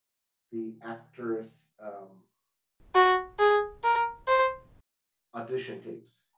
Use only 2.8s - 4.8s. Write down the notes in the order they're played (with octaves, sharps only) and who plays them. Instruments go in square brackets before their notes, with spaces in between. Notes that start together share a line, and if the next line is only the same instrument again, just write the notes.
[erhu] F#4
G#4
A#4
C5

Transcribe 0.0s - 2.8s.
the actress um